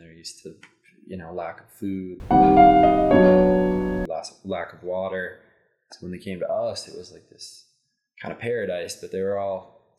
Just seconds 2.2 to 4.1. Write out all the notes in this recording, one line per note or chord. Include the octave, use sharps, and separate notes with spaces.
D#3 G3 C4 F#5
F5
D#5
F#3 B3 D4 C#5